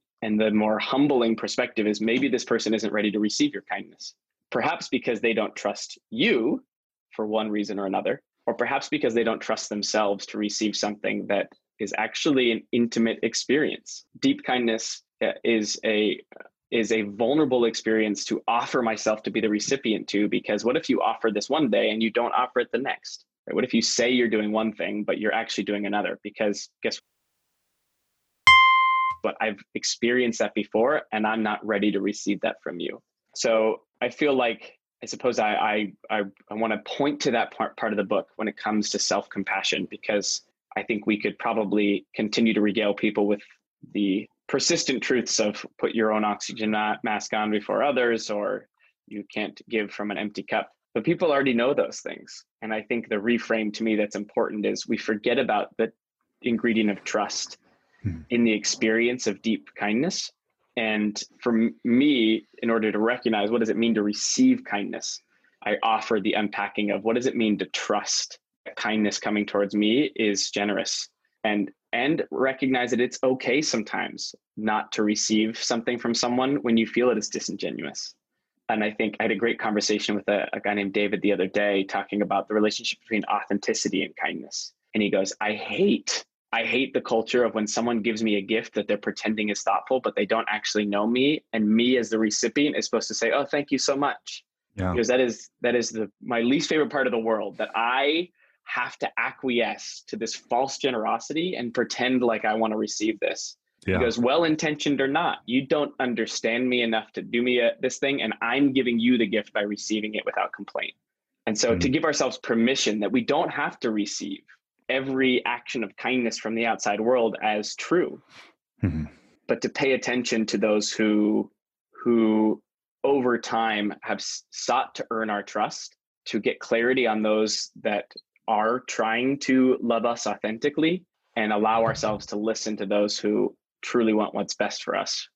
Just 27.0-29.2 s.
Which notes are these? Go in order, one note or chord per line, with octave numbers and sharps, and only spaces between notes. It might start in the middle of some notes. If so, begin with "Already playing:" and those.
C6